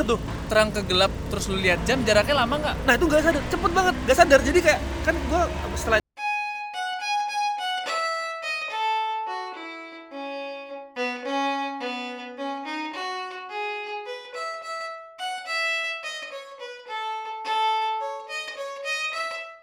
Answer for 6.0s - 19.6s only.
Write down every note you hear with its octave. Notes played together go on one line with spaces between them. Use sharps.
G#5
F#5
G#5
G#5
F#5
E5
D#5
A4
F#4
E4
C#4
B3
C#4
B3
C#4
D#4
F#4
G#4
B4
E5
E5
F#5
E5
D#5
C#5
B4
A4
A4
C#5
D#5
C#5
D#5
E5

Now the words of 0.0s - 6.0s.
tuh terang ke gelap terus lu lihat jam jaraknya lama nggak? Nah itu gak sadar, cepet banget, gak sadar. Jadi kayak kan gue setelah